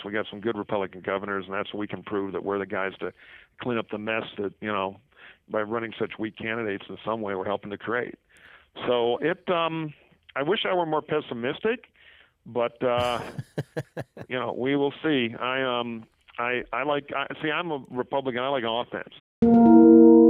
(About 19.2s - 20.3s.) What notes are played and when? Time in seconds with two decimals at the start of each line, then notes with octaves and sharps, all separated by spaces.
19.42 A#3
19.54 A#4
19.66 E4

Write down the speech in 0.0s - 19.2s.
We got some good Republican governors, and that's what we can prove that we're the guys to clean up the mess that you know by running such weak candidates in some way we're helping to create. So it, um, I wish I were more pessimistic but uh, you know we will see. I um I I like I, see I'm a Republican. I like offense.